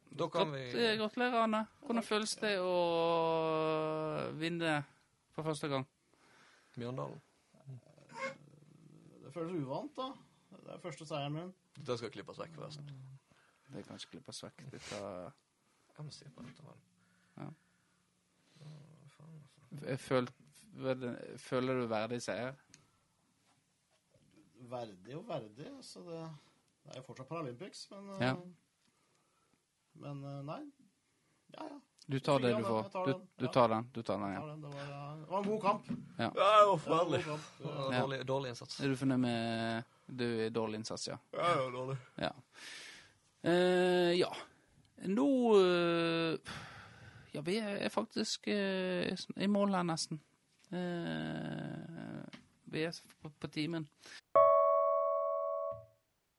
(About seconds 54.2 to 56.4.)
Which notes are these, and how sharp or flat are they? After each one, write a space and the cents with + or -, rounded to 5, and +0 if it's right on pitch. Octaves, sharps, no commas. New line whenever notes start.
C#5 +45 E5 -30 C#6 +0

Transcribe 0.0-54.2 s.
Da kan Grat- vi- eh, Gratulerer, Anne. Hvordan føles det å vinne for første gang? Mjøndalen. Det føles uvant, da. Det er første seieren min. Det skal klippes vekk, forresten. Det kan ikke klippes vekk. Dette Jeg må si på dette, vel. Jeg føl, Føler du verdig seier? Verdig og verdig. Altså det, det er jo fortsatt Paralympics, men eh, Ja. Men eh, nei. Ja, ja. Du tar det du får. Du, du tar den. Du tar den, Ja, ja. det, var, ja, en god kamp. ja. Ja, det var en forferdelig. Ja. Dårlig, dårlig innsats. Er du fornøyd med Du er dårlig innsats, ja? Ja, var dårlig. Ja. Eh, ja. Nå eh, Ja, vi er faktisk eh, i mål her, nesten. Eh, vi er på, på timen.